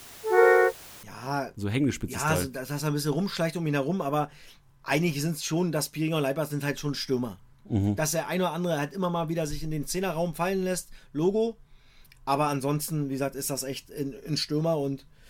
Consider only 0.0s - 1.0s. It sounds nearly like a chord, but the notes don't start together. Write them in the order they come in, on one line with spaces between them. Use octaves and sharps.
A4 F#4 A#4 C5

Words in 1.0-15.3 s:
Ja, So hängespitze Ja, also, dass, er ein bisschen rumschleicht um ihn herum, aber einige sind es schon, dass Piringer und Leipzig sind halt schon Stürmer. Mhm. Dass der eine oder andere halt immer mal wieder sich in den Zehnerraum fallen lässt, Logo. Aber ansonsten, wie gesagt, ist das echt ein, Stürmer und